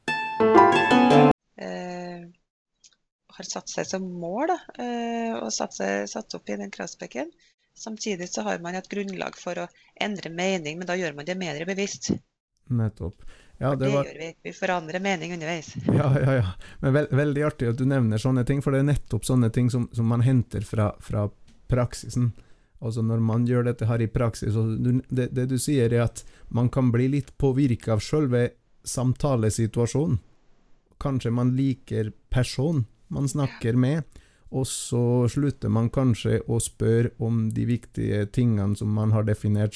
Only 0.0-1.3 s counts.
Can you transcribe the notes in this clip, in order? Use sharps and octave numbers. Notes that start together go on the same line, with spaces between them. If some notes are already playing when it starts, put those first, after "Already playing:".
A5
A3
F4 G4 B5
C#5 A5
B3 C#4
D3 C4 F5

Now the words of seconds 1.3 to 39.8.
eh, har satt seg som mål, da, eh, og satt, seg, satt, opp i den kravspekken. Samtidig så har man et grunnlag for å endre mening, men da gjør man det mer bevisst. Nettopp. Ja, det, var... gjør vi. Vi forandrer mening underveis. Ja, ja, ja. Men veld, veldig artig at du nevner sånne ting, for det er nettopp sånne ting som, som man henter fra, fra, praksisen. Altså Når man gjør dette her i praksis, det, det, du sier er at man kan bli litt påvirka av selve samtalesituasjonen. Kanskje man liker personen man snakker med, og så slutter man kanskje å spørre om de viktige tingene som man har definert